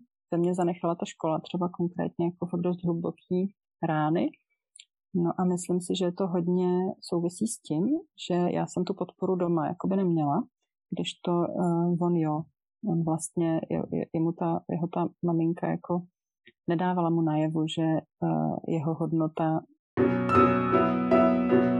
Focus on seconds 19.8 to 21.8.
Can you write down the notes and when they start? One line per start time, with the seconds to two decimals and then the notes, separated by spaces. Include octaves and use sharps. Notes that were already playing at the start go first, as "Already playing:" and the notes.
19.97 B2 F#3 C#4
20.29 E6
20.35 B2 F#3 C#4 D#6
20.73 F#3 B3 E4
21.11 F#3 B3 E4 E5
21.49 B2 F#3 B3